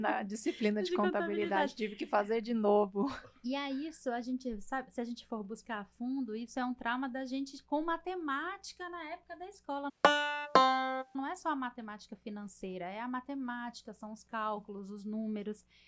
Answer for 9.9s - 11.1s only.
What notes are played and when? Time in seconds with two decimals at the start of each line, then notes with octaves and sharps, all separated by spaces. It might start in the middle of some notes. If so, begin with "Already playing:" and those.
10.05 D4
10.55 C4